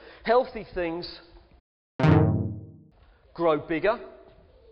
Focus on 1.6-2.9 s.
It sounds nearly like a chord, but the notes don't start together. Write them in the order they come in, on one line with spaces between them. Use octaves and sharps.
C3 D#3 F#2 A2